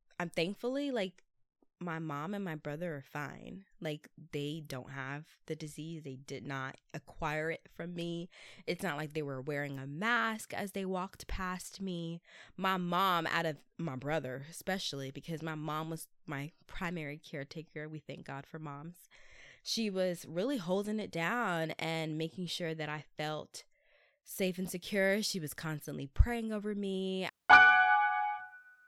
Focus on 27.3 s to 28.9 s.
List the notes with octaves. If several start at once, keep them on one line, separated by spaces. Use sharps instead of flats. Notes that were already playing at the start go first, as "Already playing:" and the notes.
F#5 G#5 D6 F#6 D7